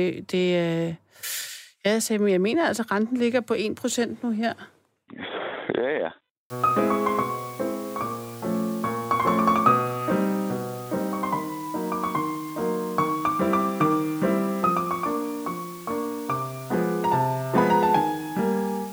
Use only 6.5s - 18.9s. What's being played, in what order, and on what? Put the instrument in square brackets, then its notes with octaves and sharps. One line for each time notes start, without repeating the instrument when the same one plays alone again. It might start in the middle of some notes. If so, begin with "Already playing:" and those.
Already playing: [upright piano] B2
D#6
G#3 C4 E4
C#6
C6
B2 C#6
G#3 C4 E4
C#6
A#2 D6
F3 A3 C#4
A#2 C#6
C#6
C6
F3 A3 C#4 C#6
D6
C#6
D6
B2 D#6
G3 C4 D#4
B2
G3 C4 D#4
C#6
C6
D#3 B5
F#3 A#3 D#4
D6
C#6
D#3 C6
F#3 A#3 D#4
D#3 C#6
D6
G3 C4 E4
D6
D#3 D6
G3 C4 E4
F3 D#6
D6
C#6
A#3 D4 D6
F3 C#6
A#3 D4 C#6
C3 D6
F3 G#3 B3
A#5
C3 A5
F3 G#3 B3 B5
A#5
A5
D#3 G#5
G3 A#3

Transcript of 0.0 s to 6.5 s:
det øh, ja, altså, jeg mener altså, renten ligger på 1% nu her. Ja, ja.